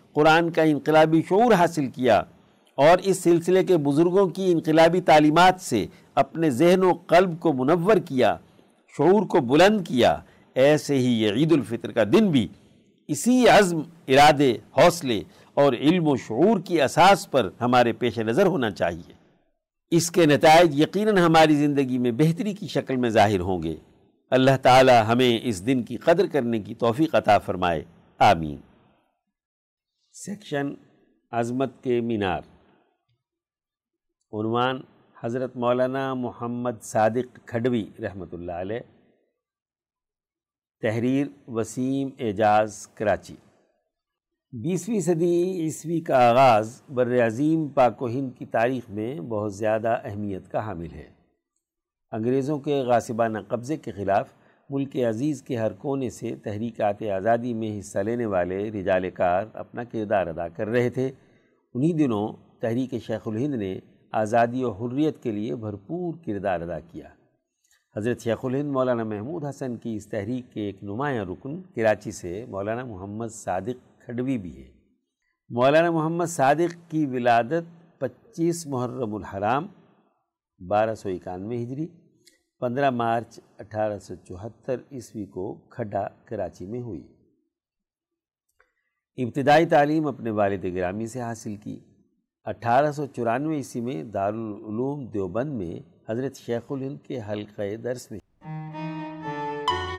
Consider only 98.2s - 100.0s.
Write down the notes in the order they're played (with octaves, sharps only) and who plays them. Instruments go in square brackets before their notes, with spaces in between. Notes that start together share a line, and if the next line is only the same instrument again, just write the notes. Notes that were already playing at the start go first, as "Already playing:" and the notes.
[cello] D#3
E3 D#4
D3 A4
[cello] F2 F#4 [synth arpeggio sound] B5